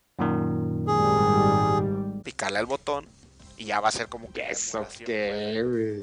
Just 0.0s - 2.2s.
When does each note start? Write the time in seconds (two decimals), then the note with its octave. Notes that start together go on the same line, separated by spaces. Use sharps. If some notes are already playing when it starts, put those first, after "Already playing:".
0.19 F#2 A#2 D#3
0.87 G#1 G#2 G3 G#4